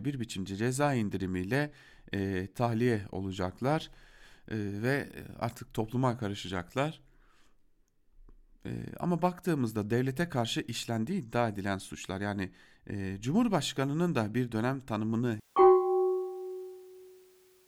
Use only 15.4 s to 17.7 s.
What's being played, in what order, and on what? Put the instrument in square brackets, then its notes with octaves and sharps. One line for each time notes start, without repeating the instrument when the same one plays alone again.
[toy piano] F#4 G5 C#6